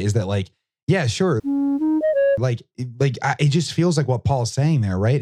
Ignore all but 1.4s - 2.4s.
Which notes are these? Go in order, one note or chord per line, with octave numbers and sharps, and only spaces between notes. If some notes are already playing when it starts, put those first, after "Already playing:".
C#4
D#4
D#5
C#5